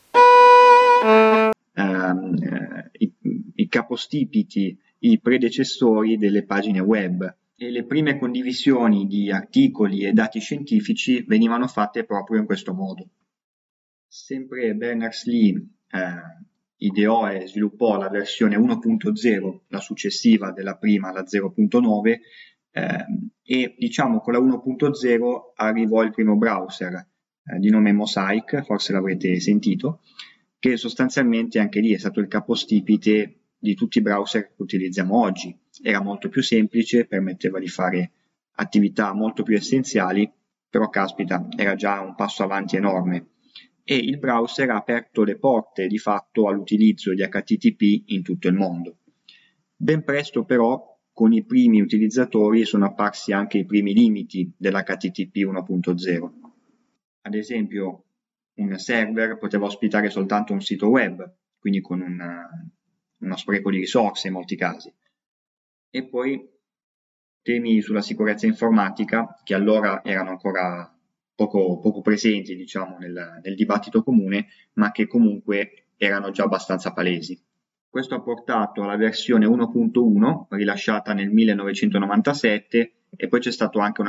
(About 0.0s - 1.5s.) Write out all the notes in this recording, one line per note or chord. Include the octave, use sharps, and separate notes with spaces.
B4
A3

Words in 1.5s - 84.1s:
ehm, eh, i, i capostipiti, i predecessori delle pagine web e le prime condivisioni di articoli e dati scientifici venivano fatte proprio in questo modo. Sempre Berners-Lee eh, ideò e sviluppò la versione 1.0, la successiva della prima, la 0.9, eh, e diciamo con la 1.0 arrivò il primo browser eh, di nome Mosaic, forse l'avrete sentito, che sostanzialmente anche lì è stato il capostipite di tutti i browser che utilizziamo oggi. Era molto più semplice, permetteva di fare attività molto più essenziali, però caspita, era già un passo avanti enorme e il browser ha aperto le porte di fatto all'utilizzo di HTTP in tutto il mondo. Ben presto però con i primi utilizzatori sono apparsi anche i primi limiti dell'HTTP 1.0. Ad esempio un server poteva ospitare soltanto un sito web, quindi con una, uno spreco di risorse in molti casi. E poi temi sulla sicurezza informatica, che allora erano ancora poco, poco presenti diciamo, nel, nel dibattito comune, ma che comunque erano già abbastanza palesi. Questo ha portato alla versione 1.1 rilasciata nel 1997 e poi c'è stato anche un